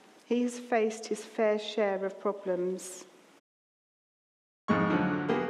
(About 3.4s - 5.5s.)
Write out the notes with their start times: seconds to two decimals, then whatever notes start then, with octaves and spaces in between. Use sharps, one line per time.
4.68 F2 G#2 G#3 C#6
4.90 D3 F3 F#3
5.29 A#3 B3 G4 G#4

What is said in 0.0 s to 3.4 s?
he has faced his fair share of problems.